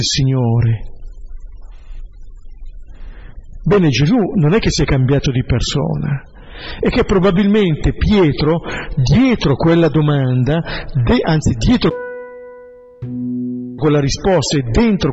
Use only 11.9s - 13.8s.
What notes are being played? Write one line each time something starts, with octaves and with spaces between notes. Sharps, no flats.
B4
B2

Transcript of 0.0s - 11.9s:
Signore. Bene, Gesù non è che si è cambiato di persona, è che probabilmente Pietro, dietro quella domanda, de, anzi dietro